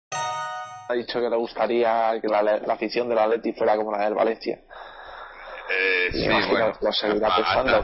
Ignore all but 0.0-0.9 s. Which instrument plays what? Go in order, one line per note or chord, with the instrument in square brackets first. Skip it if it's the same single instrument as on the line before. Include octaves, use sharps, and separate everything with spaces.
[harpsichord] D#5 A#5 [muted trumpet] F#5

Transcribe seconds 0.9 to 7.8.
ha dicho que le gustaría que la, la afición de la Leti fuera como la del Valencia. Eh, sí, bueno, hasta